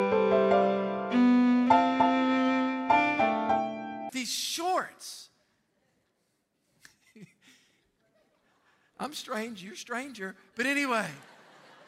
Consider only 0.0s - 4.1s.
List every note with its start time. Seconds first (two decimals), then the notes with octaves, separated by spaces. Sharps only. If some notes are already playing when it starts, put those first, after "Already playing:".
Already playing: G3 G4 B4
0.11 A4 C5
0.31 C5 E5
0.51 D5 F5
1.11 B3
1.70 C4 F5 A5
2.00 F5 A5
2.90 D4 F5 A5
3.19 A3 E5 G5
3.49 E5 G5